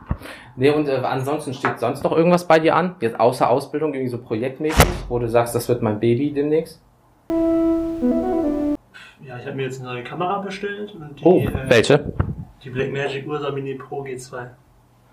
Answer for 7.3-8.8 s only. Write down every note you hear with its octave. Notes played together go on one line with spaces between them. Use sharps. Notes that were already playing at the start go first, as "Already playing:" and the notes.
Already playing: E4
B3
E4
F#4
E4
D4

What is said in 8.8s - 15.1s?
Ja, ich habe mir jetzt eine neue Kamera bestellt und die, Oh, äh, welche? die Blackmagic Ursa Mini Pro G2.